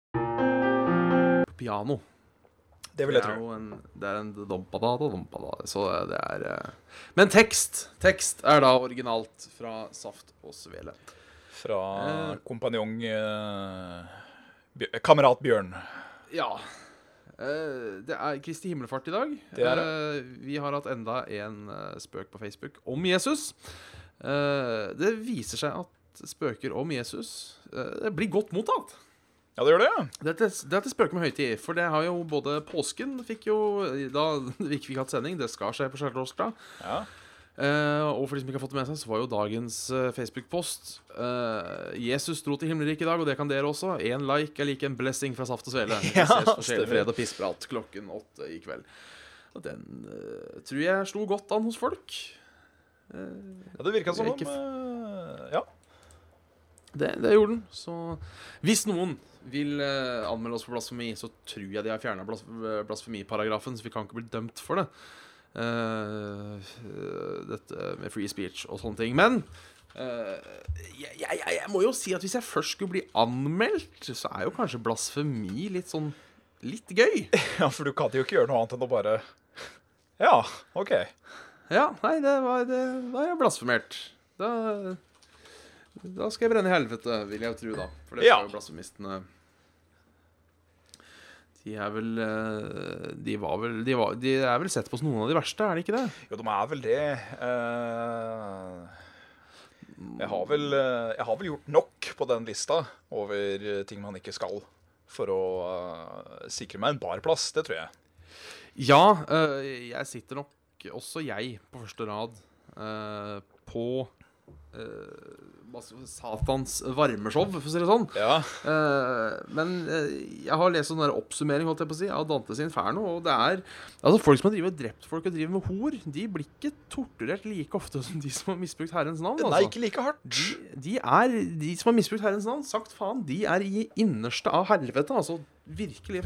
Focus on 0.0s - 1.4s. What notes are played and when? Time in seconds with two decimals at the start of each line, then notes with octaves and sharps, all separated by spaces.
0.14 A#2
0.38 C4
0.62 G4
0.86 F3
1.10 C4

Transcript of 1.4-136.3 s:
på piano. Det vil jeg det er tro. en, det er en dompada, dompada, så det er uh... Men tekst Tekst er da originalt fra Saft og Svele. Fra uh, kompanjong eh, Bjør- Kamerat Bjørn. Ja. Eh, det er Kristi himmelfart i dag. Det er det. Eh, vi har hatt enda en eh, spøk på Facebook om Jesus. Eh, det viser seg at spøker om Jesus eh, blir godt mottatt. Ja, det gjør det, ja. er til spøker med høytid, for det har jo både påsken fikk jo Da vi ikke fikk hatt sending, det skal skje på skjærtorsdag. ja. Uh, og for de som ikke har fått det med seg, så var jo dagens uh, Facebook-post uh, Jesus dro til himmelriket i dag, og det kan dere også. Én like er like en blessing fra Saft og Svele. Ja, ses sjelefred og pissprat klokken åtte i kveld. Og den tror jeg slo godt an hos folk. Ja det virka som om eh, Ja. Det, det gjorde den. Så hvis noen vil eh, anmelde oss for blasfemi, så tror jeg de har fjerna blas blasfemiparagrafen, så vi kan ikke bli dømt for det. Uh, dette med free speech og sånne ting. Men uh, jeg, jeg, jeg må jo si at hvis jeg først skulle bli anmeldt, så er jo kanskje blasfemi litt sånn litt gøy. ja, for du kan jo ikke gjøre noe annet enn å bare Ja, OK. Ja, nei, det var, det, da er jeg blasfemert. Da, da skal jeg brenne i helvete, vil jeg jo tro, da. For det Ja. skal jo blasfemistene De er vel eh, De var vel De, var, de er vel sett på som noen av de verste, er de ikke det? Jo, de er vel det. Eh, jeg har vel eh, Jeg har vel gjort nok på den lista over ting man ikke skal, for å sikre meg en barplass. Det tror jeg. Ja, jeg sitter nok også jeg på første rad uh, på si, Satans varmeshow, for å si det sånn. Ja. Uh, men uh, jeg har lest sånn der oppsummering holdt jeg på å si, av Dantes Inferno. Og det er Altså folk som har drivet drept folk og driver med hor, de blir ikke torturert like ofte som de som har misbrukt Herrens navn. Nei, Altså. ikke like hardt. De, de er De som har misbrukt Herrens navn, sagt faen, de er i innerste av helvete. Altså virkelig